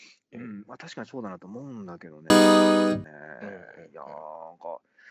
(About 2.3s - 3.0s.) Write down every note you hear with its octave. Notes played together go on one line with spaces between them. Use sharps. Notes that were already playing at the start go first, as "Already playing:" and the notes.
Already playing: G3 B3 D#4 G#4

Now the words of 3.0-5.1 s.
うんいやーなんか、